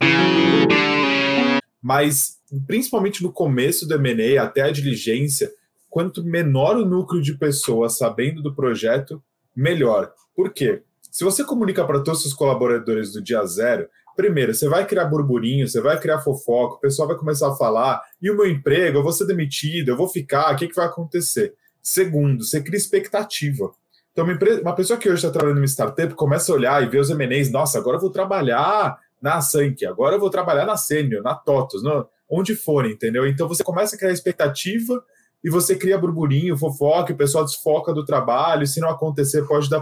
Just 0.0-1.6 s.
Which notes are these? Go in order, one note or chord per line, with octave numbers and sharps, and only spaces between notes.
C#3 E3
F#3
E3
F#3
A3
G3
D3
C#3
B3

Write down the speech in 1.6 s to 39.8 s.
mas principalmente no começo do M&A, até a diligência, quanto menor o núcleo de pessoas sabendo do projeto, melhor. Por quê? Se você comunica para todos os colaboradores do dia zero, primeiro, você vai criar burburinho, você vai criar fofoca, o pessoal vai começar a falar, e o meu emprego, eu vou ser demitido, eu vou ficar, o que, que vai acontecer? Segundo, você cria expectativa. Então, uma, empresa, uma pessoa que hoje está trabalhando em startup começa a olhar e ver os M&As, nossa, agora eu vou trabalhar na Sank, agora eu vou trabalhar na Sênior, na TOTOS, no, onde for, entendeu? Então você começa a criar expectativa e você cria burburinho, fofoca, o pessoal desfoca do trabalho, se não acontecer pode dar